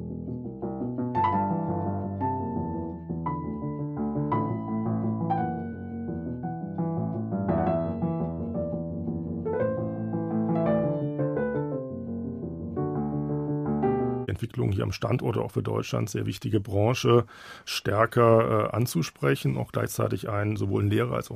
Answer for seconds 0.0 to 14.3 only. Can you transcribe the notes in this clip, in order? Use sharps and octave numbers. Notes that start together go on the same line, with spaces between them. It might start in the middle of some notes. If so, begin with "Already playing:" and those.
Already playing: E1
B2
B2
C2
C2
B2
B2
G1 A5
B5
G2 A5
E3
G1
G2
G1
C3 A5
F#1
E2
E3
E3
E2
D3 B5
D2
D3
D3
D2
D3
A1 B5
A1
A2
A1
A1
E3
G5
F#1 F#5
F#1
F#1
F#1
E2
B2
E3 F#5
G2
E3
A1
A1
G2
E2 E5
F#5
E2 E5
F#1
E3
E2
F#1
E2 D5
E2
F#1
E2
F#1
F#1 A4
B4
A1 C5
A1
A2
E3
A2
E3
E5
D2 D5
D3
D3
D3 C5
D2 B4
D3 A4
C3 C5
F#1
F#1
C3
E2
F#1
D3 F#4
D2
D3
D3
D3
D2
B2 G4
B2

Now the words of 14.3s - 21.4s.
Entwicklung hier am Standort oder auch für Deutschland sehr wichtige Branche stärker äh, anzusprechen, auch gleichzeitig ein sowohl in Lehre als auch